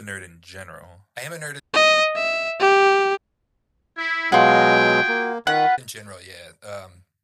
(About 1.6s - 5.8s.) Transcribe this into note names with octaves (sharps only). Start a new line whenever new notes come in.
D#5
E5
G4
E4
B2 F#3 G#3 F4 F#4 G#4 G5
A#3
D#3 F4 B4 F#5